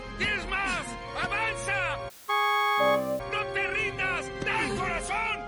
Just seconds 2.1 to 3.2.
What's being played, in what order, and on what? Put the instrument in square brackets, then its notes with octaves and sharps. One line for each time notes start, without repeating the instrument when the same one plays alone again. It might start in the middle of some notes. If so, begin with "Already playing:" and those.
[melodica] G#4 C#6
[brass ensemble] C2 C4 D5